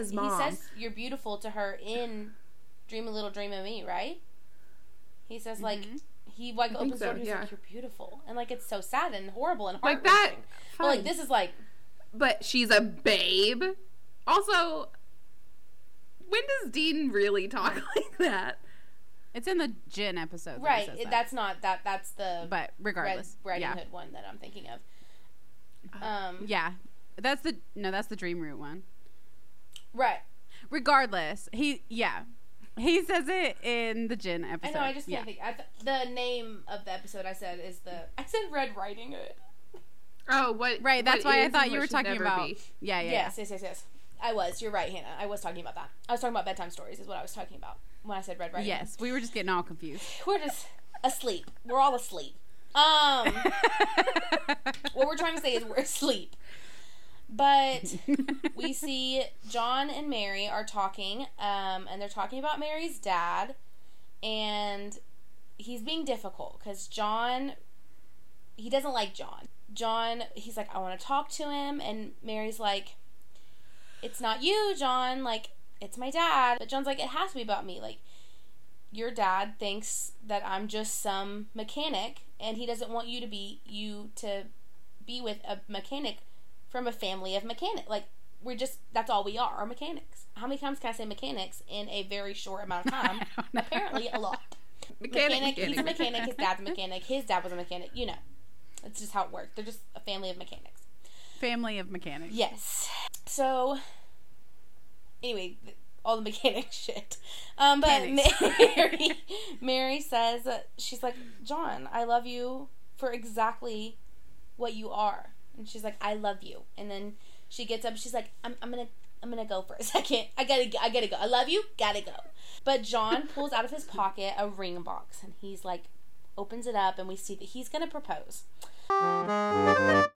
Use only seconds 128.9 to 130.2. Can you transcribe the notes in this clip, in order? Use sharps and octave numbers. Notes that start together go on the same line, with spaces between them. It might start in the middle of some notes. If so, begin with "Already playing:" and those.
Already playing: G4
F3
G#3 G#4
G2
D5
G2 C5
D#5
D5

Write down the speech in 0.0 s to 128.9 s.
His mom. He says you're beautiful to her in Dream a Little Dream of Me, right? He says like Mhm. he like I opens think the door and he's yeah. like you're beautiful and like it's so sad and horrible and like that. But like this is like but she's a babe. Also, when does Dean really talk like that? It's in the djinn episode. that right. says that. that's not that. That's the But Red regardless, Riding yeah, Hood one that I'm thinking of. Um, yeah, that's the no, that's the Dream Root one. right. Regardless, he yeah, he says it in the djinn I episode. know. I just can't think. I th- the name of the episode I said is the. I said Red Riding Hood. Oh, what? Right, that's what why I thought you were talking about. be. Yeah, yeah, Yes, yes, yes, yes. I was. You're right, Hannah. I was talking about that. I was talking about bedtime stories. Is what I was talking about when I said Red. Riding Yes, we were just getting all confused. We're just asleep. We're all asleep. Um, what we're trying to say is we're asleep. But we see John and Mary are talking, um, and they're talking about Mary's dad, and he's being difficult because John, he doesn't like John. John, he's like, I want to talk to him, and Mary's like, It's not you, John. Like, it's my dad. But John's like, It has to be about me. Like, your dad thinks that I'm just some mechanic, and he doesn't want you to be you to be with a mechanic from a family of mechanic. Like we're just that's all we are, are mechanics. How many times can I say mechanics in a very short amount of time? Apparently a lot. Mechanic, Mechanic, mechanic, he's a mechanic, his dad's a mechanic, his dad was a mechanic, you know. That's just how it works. They're just a family of mechanics. Family of mechanics. Yes. So anyway, all the mechanic shit. Um, but Mary, Mary says uh, she's like John, I love you for exactly what you are, and she's like, I love you. And then she gets up. She's like, I'm, I'm gonna. I'm gonna go for a second. I gotta, I gotta go. I love you. Gotta go. But John pulls out of his pocket a ring box, and he's like, opens it up, and we see that he's gonna propose.